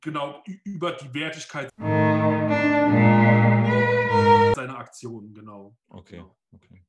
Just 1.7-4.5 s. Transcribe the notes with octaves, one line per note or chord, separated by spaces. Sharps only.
A2 D#3
D4
A#2 G#3
B4
G#2 A#4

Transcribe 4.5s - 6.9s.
seiner Aktionen, genau. Okay, genau. okay.